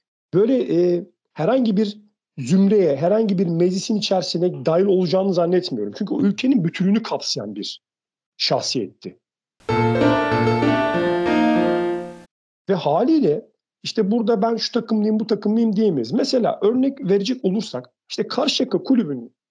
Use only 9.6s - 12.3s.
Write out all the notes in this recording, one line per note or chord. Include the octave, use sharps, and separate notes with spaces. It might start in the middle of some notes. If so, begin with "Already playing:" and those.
A#2 A4
C5
A3 D4 A#4
A#2 A4
A4
D4 G4
A3
F3
A#3 D#4
F3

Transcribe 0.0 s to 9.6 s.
böyle e, herhangi bir zümreye, herhangi bir meclisin içerisine dahil olacağını zannetmiyorum. Çünkü o ülkenin bütününü kapsayan bir şahsiyetti.